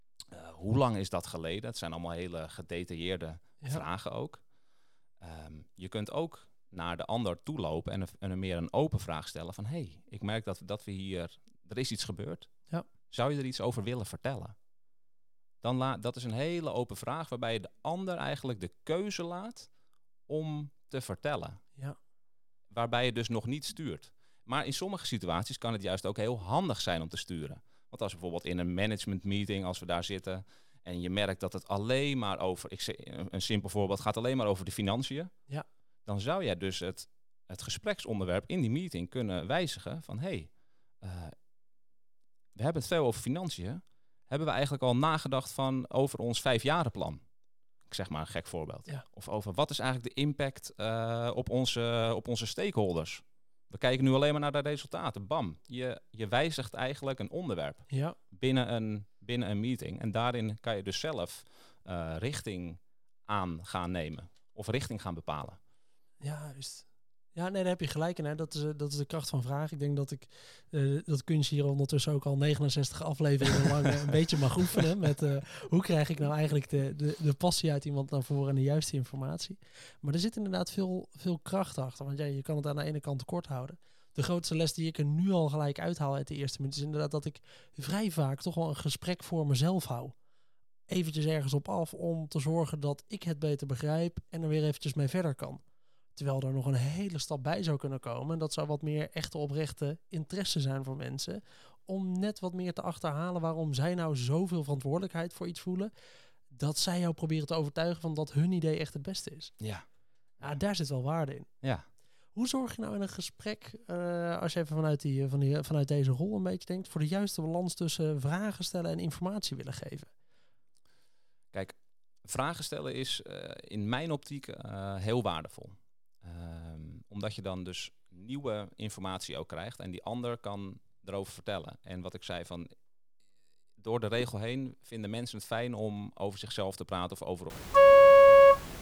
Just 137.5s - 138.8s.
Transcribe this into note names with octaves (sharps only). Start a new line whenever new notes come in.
C#5